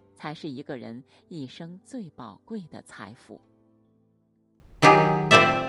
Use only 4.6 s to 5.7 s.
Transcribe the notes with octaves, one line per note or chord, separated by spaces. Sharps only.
D#3 F#3 F4 G4 G#4
C4 F4 C5 D5 E5